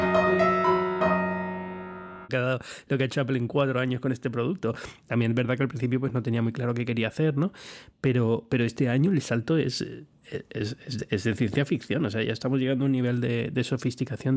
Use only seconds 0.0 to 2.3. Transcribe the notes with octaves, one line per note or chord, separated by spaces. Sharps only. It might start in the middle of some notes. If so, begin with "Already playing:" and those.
Already playing: F#2 D#5
D#5
F#3
E5
F#3 B5
F#2 D#5